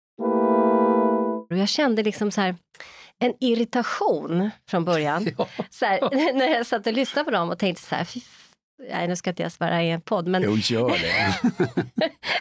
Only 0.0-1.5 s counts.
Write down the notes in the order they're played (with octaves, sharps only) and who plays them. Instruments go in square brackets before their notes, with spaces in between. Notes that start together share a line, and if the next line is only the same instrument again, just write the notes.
[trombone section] A3 A#3 E4 G4 B4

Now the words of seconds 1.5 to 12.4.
Och jag kände liksom så här, en irritation från början. Ja. Så här, när jag satt och lyssnade på dem och tänkte så här, Nej, nu ska inte jag svära i en podd, men... Jo, gör det.